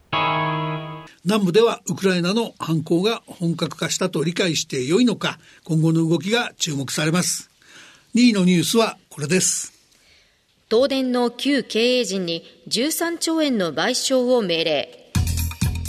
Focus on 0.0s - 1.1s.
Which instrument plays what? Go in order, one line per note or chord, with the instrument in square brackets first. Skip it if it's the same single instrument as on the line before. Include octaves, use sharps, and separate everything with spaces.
[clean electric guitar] D#3 E4 G#4 C#5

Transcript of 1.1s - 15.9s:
南部ではウクライナの犯行が本格化したと理解してよいのか今後の動きが注目されます。2位のニュースはこれです。東電の旧経営陣に13兆円の賠償を命令